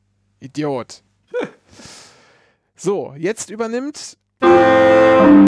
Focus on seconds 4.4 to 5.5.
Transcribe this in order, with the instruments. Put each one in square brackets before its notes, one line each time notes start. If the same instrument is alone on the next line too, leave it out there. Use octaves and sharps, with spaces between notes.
[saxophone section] F2 A2 C4 [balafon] F4
[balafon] G3 D4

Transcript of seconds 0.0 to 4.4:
Idiot. So, jetzt übernimmt